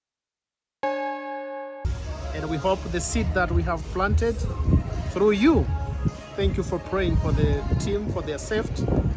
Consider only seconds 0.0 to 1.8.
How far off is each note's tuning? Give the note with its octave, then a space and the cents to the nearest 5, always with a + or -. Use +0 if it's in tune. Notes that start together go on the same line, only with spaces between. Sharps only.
D4 +0 C#5 -35 G#5 +0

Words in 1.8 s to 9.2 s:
and we hope the seed that we have planted through you. Thank you for praying for the team, for their safety.